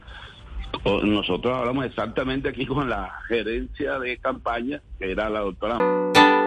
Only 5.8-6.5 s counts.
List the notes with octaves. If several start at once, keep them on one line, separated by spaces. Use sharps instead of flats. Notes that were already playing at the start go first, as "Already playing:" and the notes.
Already playing: F#3 B3 D4
G3 B3 D4 A4